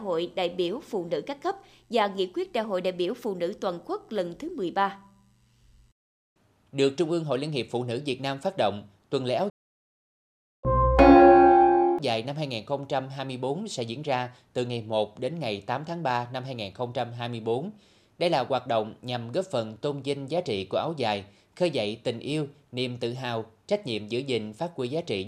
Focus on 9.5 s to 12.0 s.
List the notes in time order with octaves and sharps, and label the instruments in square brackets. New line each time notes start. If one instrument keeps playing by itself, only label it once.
[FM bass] B1 [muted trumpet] C5
[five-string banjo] C#4 [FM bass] F4 [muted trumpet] G5